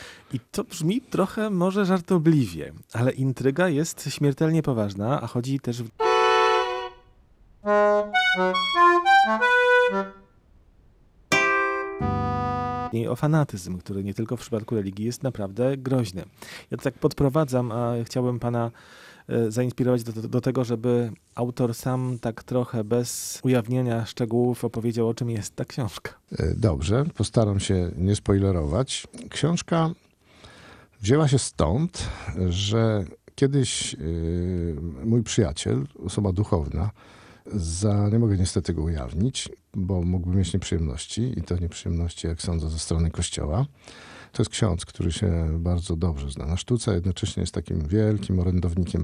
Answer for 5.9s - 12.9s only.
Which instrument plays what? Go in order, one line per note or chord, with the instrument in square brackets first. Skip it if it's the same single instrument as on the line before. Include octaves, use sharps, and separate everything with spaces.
[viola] F#4 B4 [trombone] A4
[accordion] G#3
F#5
F#3
C#6
F4
G5
A3
B4
G3
[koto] E4 G4 [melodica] C5
[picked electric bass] G1 D2 [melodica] B3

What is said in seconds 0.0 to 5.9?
I to brzmi trochę może żartobliwie, ale intryga jest śmiertelnie poważna, a chodzi też w